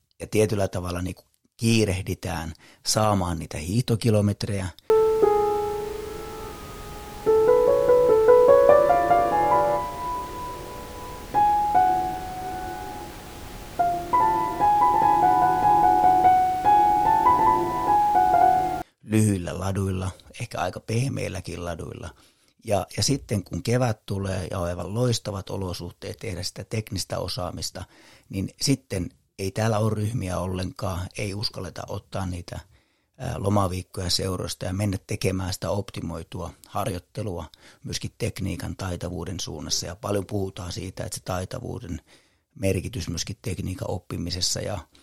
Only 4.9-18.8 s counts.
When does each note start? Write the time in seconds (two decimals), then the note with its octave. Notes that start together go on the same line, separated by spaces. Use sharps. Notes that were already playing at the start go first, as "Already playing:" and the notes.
Already playing: A4
5.22 G#4
7.26 A4
7.47 B4
7.68 C#5
7.88 B4
8.09 A4
8.28 B4
8.48 C#5
8.69 D5
8.89 F5
9.10 F5
9.31 G#5
9.51 B5
11.34 G#5
11.75 F#5
13.79 F5
14.13 B5
14.20 A5
14.60 G#5
14.81 B5
14.94 A5
15.02 G#5
15.22 F#5
15.42 F#5
15.63 G#5
15.83 F#5
16.04 F#5
16.24 F#5
16.65 G#5
17.05 A5
17.26 B5
17.39 A5
17.46 B5
17.87 G#5
18.15 F#5
18.33 F5
18.41 F#5